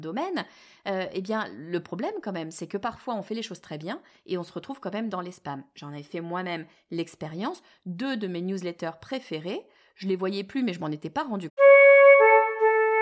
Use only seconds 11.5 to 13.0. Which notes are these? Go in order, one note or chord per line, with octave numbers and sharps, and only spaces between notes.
C#5
A4
A4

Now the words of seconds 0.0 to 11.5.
domaine. Euh, eh bien, le problème quand même, c'est que parfois on fait les choses très bien et on se retrouve quand même dans les spams. J'en ai fait moi-même l'expérience. Deux de mes newsletters préférés, je les voyais plus mais je m'en étais pas rendu